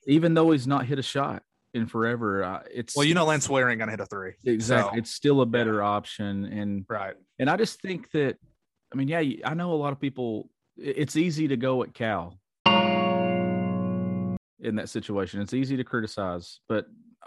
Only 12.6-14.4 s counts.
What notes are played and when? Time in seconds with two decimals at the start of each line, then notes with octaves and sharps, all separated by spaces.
12.66 B1 G#2 G#3 F4 C#5 A#5